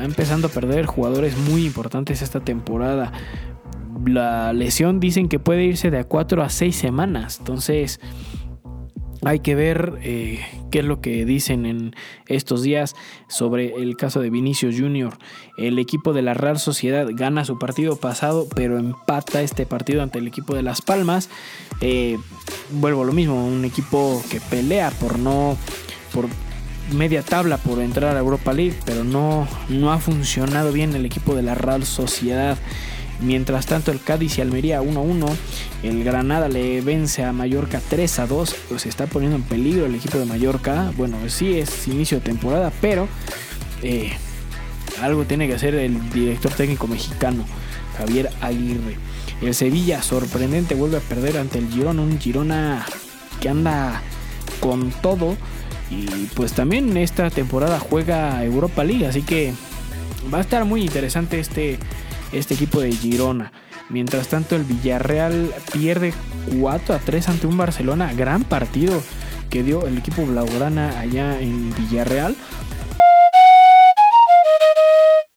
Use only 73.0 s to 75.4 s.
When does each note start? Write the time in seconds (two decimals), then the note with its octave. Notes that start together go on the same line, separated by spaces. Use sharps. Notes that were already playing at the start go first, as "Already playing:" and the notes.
Already playing: F5
73.33 F#5
73.97 G#5
74.12 A#5
74.28 F5
74.44 D#5
74.60 D#5
74.76 D#5